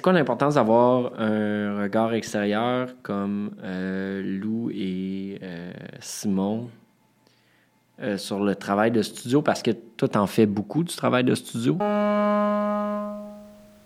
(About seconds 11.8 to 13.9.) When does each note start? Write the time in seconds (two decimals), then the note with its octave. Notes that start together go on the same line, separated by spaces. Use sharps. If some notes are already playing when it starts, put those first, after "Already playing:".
Already playing: G#3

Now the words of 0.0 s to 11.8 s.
quoi l'importance d'avoir un regard extérieur comme euh, Lou et euh, Simon euh, sur le travail de studio? Parce que toi, t'en fais beaucoup du travail de studio.